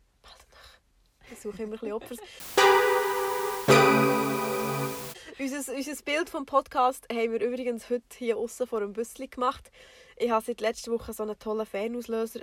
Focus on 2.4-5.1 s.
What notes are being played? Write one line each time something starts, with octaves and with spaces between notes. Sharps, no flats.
G4 G#4 B4 A#5 B5 D6
C#3 A3 G4 B4 D#6 D7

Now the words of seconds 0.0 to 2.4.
meldet mich. Ich suche immer ein bisschen Opfer.